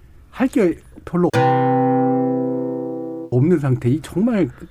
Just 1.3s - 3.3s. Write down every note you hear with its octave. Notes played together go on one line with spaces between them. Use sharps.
C3 E3